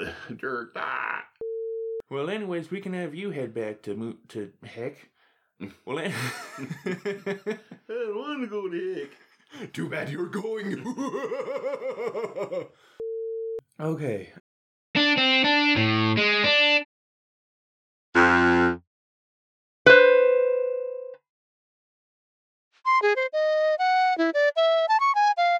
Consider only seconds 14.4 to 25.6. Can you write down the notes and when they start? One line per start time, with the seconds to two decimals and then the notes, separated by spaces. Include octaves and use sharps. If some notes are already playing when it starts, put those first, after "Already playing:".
14.96 D4
15.17 C4
15.44 D4
15.76 A2
16.18 G#3
16.44 D4
18.16 F2
19.86 B4 C5
22.85 C6
23.02 G#4
23.16 C5
23.33 D#5
23.79 F#5
24.18 E4
24.34 D5
24.56 E5
24.88 A5
25.00 C#6
25.15 G#5
25.37 F5